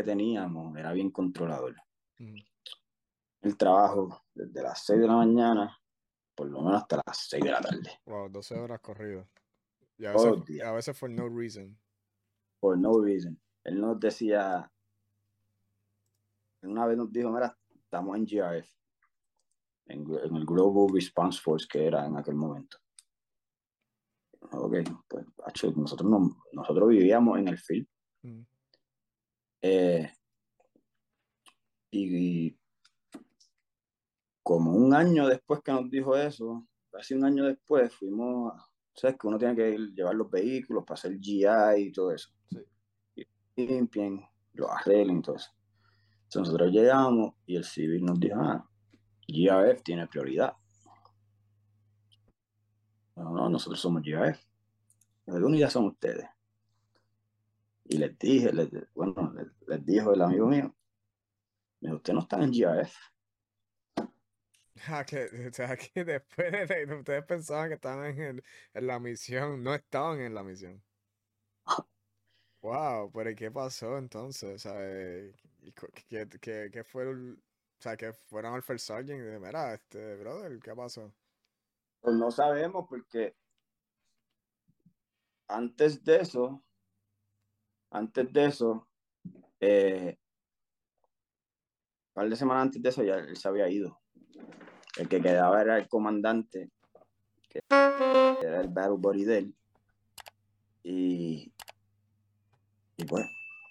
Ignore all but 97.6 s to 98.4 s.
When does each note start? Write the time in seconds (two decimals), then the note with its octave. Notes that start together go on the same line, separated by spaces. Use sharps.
97.72 C#4
98.00 C4
98.14 C4